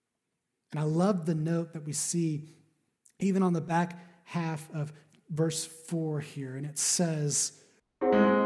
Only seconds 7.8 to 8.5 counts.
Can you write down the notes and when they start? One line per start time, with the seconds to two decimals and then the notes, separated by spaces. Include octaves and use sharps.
8.01 C4 E4 G#4 C5 F#5
8.12 G#3
8.24 G#3